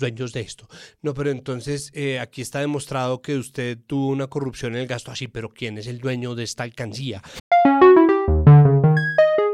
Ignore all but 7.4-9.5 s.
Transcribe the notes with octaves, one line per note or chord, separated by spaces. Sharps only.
F5
C#4
F#4
E4
G4
D#2
D3
C#3
D#3
G#6
D#5
G#4